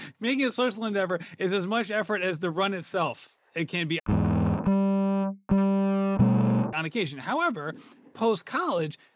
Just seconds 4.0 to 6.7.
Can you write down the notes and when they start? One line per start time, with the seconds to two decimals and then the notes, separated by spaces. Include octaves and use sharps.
4.08 E2 G#2
4.66 G3
5.51 G3
6.19 B2 G3 A3